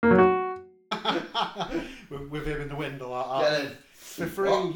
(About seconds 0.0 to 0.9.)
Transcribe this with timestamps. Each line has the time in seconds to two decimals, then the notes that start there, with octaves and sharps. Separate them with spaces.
0.03 A#3
0.11 F#3
0.18 F#4